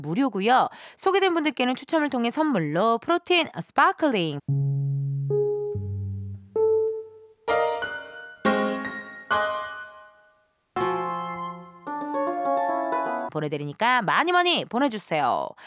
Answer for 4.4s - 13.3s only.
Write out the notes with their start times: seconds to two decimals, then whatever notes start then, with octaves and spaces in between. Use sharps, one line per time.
4.49 C#3
5.30 G#4
5.75 G2
6.56 A4
7.48 A#4 D5 D#5 F5 F6
7.82 F#6
8.45 G#3 C4 C5 C#6 F6 A#6
8.85 A#6
9.31 D#5 G#5 C6 D6 F#6
10.76 F3 F4 F#4 G#5 C6 C#6 E6
11.87 D4
12.01 D4
12.14 C#5
12.27 F4
12.45 C#4
12.57 A5
12.69 E4
12.92 B4
13.06 B3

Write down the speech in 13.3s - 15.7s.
보내드리니까 많이 많이 보내주세요.